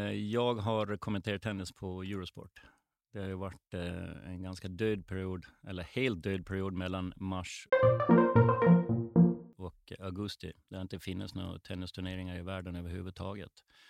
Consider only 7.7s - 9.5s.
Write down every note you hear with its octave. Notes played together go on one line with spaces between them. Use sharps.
C5
A#2 D5
D5
F3 A#3 A#4
C5
A#2 A#4
C5
F3 A#3 A#4
A#2
F3 A#3